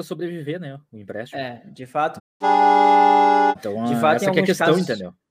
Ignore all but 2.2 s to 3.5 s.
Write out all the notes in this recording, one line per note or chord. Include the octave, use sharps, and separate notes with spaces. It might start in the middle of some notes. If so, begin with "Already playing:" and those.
G3 D4 G#4